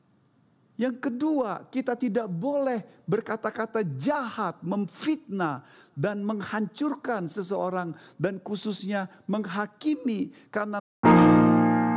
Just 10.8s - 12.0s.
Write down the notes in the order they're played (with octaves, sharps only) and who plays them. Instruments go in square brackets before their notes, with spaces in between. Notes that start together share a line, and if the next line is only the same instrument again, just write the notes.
[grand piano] A#2 F3 A#3 D#4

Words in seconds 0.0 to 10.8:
Yang kedua, kita tidak boleh berkata-kata jahat, memfitnah, dan menghancurkan seseorang, dan khususnya menghakimi, karena